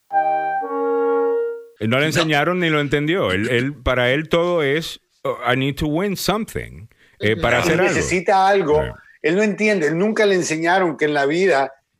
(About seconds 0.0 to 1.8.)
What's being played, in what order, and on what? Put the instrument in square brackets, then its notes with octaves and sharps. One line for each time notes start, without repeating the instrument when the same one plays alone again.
[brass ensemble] D#2 D#5 [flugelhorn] G5
[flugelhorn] C#4 [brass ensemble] A#4